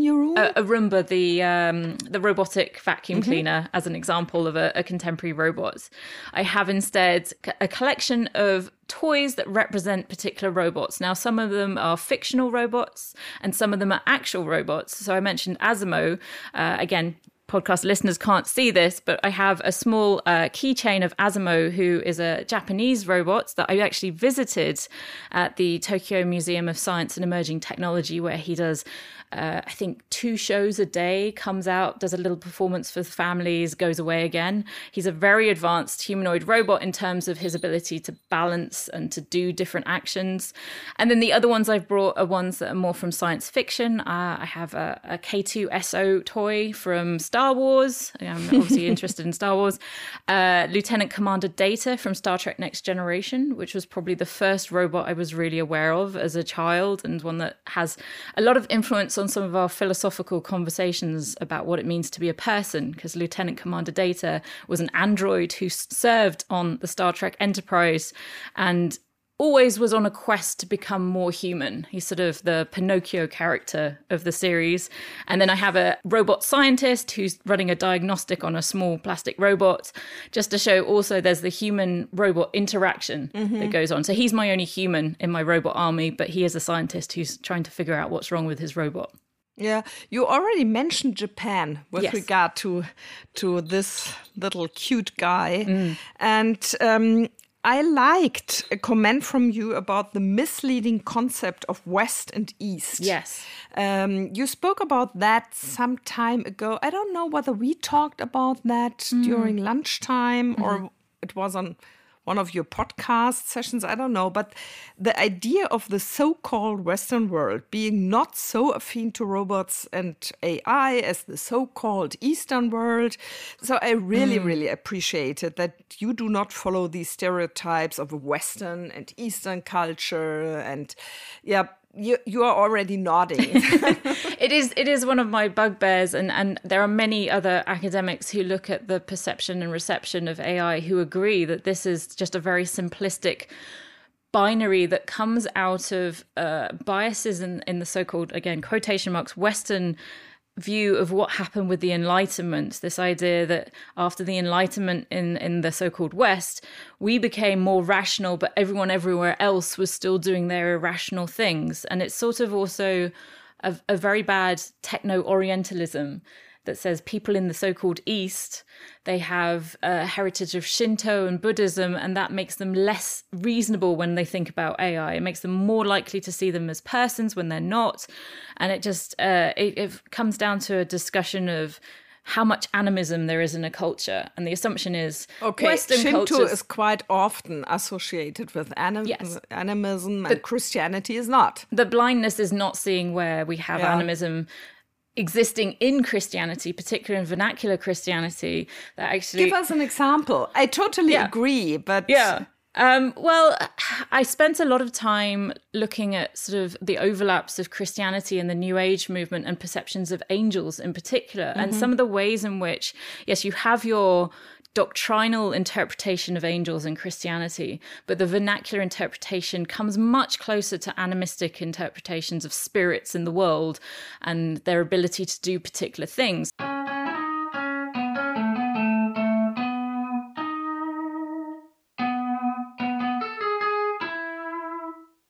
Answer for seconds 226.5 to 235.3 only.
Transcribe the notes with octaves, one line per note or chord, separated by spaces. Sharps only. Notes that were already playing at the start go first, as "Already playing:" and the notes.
C#4
C#4
E4
D#4
C#4
B3
C#4
A3
B3
A3
A3
B3
D#4
B3
B3
B3
A4
G#4
G#4
E4